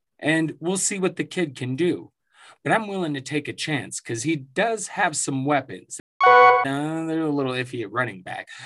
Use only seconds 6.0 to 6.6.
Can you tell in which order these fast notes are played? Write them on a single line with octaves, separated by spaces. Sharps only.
C#6 F#5 B4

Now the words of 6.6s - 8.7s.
Uh, they're a little iffy at running back,